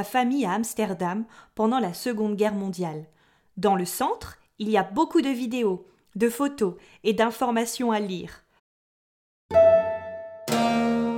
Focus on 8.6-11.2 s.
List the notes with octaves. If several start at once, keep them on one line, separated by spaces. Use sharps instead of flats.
A4 E5
D#2 A#3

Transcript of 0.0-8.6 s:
famille à Amsterdam pendant la Seconde Guerre mondiale. Dans le centre, il y a beaucoup de vidéos, de photos et d'informations à lire.